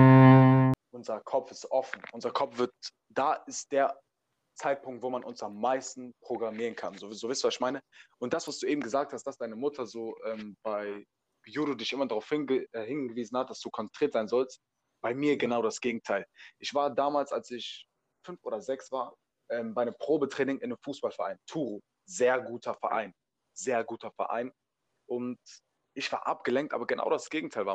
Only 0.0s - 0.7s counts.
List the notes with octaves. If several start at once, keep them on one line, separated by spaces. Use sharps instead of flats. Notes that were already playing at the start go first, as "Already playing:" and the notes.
Already playing: C3